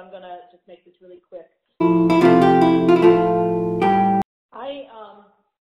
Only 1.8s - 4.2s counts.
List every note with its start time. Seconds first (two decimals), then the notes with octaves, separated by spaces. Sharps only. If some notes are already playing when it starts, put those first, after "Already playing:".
Already playing: A2 F3 A3 E4
2.10 E4
2.21 C3 F3 A3 F4
2.42 G4
2.61 E4
2.89 F4
2.96 E4
3.02 A2 F3 A3 F4
3.82 A2 G3 G4